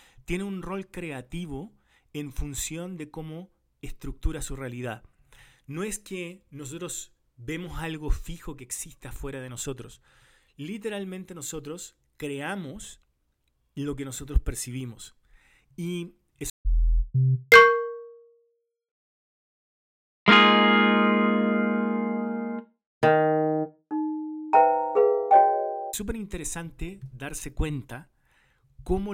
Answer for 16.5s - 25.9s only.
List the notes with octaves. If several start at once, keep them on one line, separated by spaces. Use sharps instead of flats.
E1
C3
A#4 C#6 G6 C7
G#3 A#3 D#4 F4 G#4
D#3
D#4
B4 C5 E5 G5 A#5
G#4 B4 F5
F#4 C#5 D#5 G5